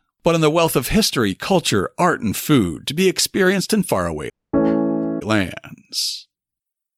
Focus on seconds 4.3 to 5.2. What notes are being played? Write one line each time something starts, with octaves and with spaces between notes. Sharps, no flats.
E3 A3 C#4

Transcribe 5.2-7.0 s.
lands.